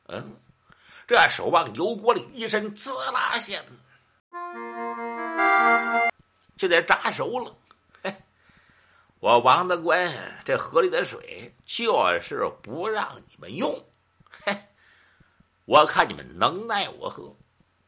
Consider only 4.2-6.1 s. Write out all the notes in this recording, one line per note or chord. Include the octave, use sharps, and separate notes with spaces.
F4
A#3
A#3
A#3
E4
G4 F5
A#3
F5
A#3
F5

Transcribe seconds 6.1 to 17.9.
就得炸熟了。我王大官这河里的水就是不让你们用。嘿，我看你们能奈我何？